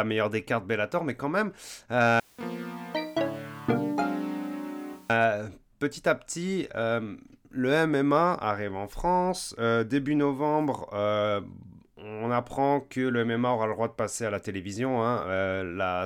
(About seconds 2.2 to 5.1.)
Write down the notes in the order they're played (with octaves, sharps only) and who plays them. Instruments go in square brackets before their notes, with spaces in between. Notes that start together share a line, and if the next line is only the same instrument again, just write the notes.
[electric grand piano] F3 A#3 B3
[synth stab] D#4 B6 D7
[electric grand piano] A2 D3 [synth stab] C#4 E4
[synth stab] B2 D3 A#3 [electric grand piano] G3 [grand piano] D4
[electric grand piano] F#3 G#3 C4 [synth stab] G#4 F5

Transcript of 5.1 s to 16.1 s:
petit à petit, euh, le MMA arrive en France. Euh, début novembre, euh, on apprend que le MMA aura le droit de passer à la télévision. Hein, euh, la